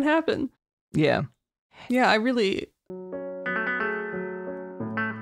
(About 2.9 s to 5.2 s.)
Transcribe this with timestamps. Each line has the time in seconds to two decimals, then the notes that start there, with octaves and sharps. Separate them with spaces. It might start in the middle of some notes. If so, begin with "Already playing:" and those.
Already playing: F#3
3.12 C#4
3.46 F#3 B3
3.56 A3
3.67 B3
3.80 A3 G#4
4.13 F#3
4.47 C#4
4.80 A2
4.97 A3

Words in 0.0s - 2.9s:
happen yeah. Yeah i really